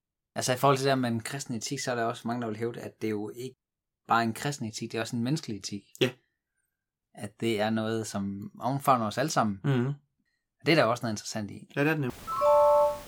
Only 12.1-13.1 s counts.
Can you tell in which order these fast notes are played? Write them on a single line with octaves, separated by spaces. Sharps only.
E6 C6 C#6 D5 A5